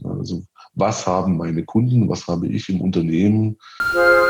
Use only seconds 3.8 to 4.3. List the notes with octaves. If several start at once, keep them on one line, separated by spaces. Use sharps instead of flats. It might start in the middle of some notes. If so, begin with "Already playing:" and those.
Already playing: F6
F4 G#4 C5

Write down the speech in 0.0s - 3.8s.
Also was haben meine Kunden, was habe ich im Unternehmen